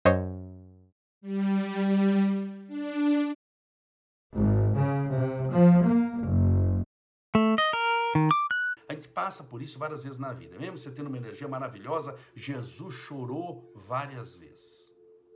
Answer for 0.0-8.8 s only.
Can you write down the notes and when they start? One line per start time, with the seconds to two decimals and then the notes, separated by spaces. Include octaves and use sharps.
0.05 F#2 C5 C#5 D#5
1.21 G3
2.67 D4
4.35 G#1
4.76 C#3
5.13 C3
5.52 F3
5.86 A#3
6.22 F#1
7.35 A3
7.58 D#5
7.73 A#4
8.15 D#3
8.31 D6
8.51 F#6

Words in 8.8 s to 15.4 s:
A gente passa por isso várias vezes na vida. Mesmo você tendo uma energia maravilhosa, Jesus chorou várias vezes